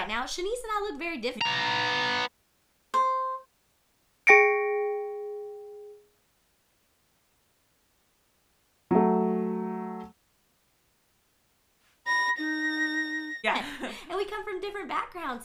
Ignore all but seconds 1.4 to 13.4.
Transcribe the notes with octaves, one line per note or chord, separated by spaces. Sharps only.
B3 A#5
C5
G#4 G5 A#6 C#7 D7
F#3 A3
B5 A#6
D#4 A#6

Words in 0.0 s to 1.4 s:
right now shanice and i look very different.